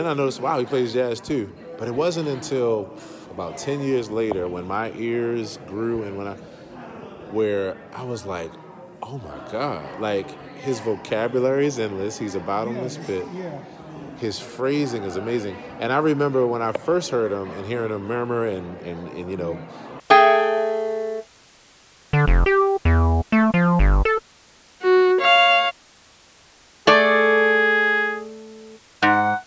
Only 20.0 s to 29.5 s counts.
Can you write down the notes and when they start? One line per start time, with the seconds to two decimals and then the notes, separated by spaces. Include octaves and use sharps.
20.10 A3 G#4 G5
22.13 D3
22.27 F1
22.46 G4
22.85 E2
23.32 A3
23.54 F3
23.79 G1
24.05 A4
24.82 F#4
25.21 C#5 F5
26.87 A3 G#4 A4 D5
29.02 G#2 F#5